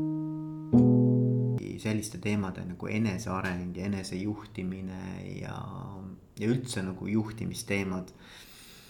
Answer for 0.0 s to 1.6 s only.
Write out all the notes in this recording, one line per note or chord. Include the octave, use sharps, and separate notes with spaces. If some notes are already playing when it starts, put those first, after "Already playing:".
Already playing: D#3 D#4
B2 G#3 B3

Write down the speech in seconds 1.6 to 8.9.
selliste teemade nagu eneseareng ja enesejuhtimine ja, ja üldse nagu juhtimisteemad.